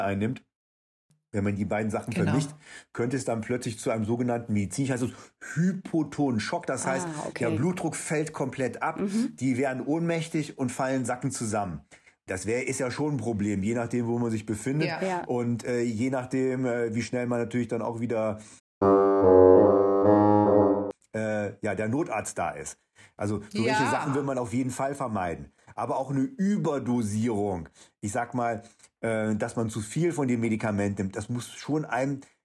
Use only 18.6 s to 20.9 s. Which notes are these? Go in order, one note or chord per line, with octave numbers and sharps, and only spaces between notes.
G2
F#2
G#2
G2
G#2
G2
G#2
G2